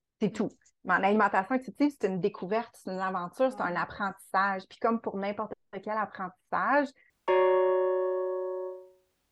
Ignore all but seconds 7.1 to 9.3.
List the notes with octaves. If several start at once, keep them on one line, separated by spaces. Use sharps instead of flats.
F#4 C#5 D5 A#5 C#6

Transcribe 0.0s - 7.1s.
C'est tout. Mais en alimentation intuitive, c'est une découverte, c'est une aventure, c'est un apprentissage. Puis comme pour n'importe quel apprentissage,